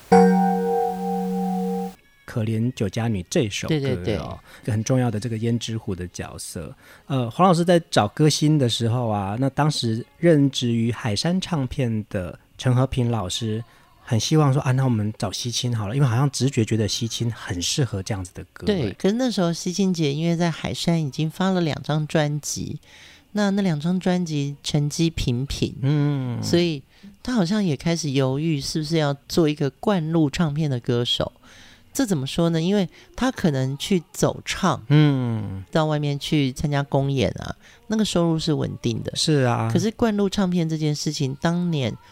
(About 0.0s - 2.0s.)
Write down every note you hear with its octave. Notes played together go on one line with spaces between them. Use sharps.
F#3 A#4 F#5 G5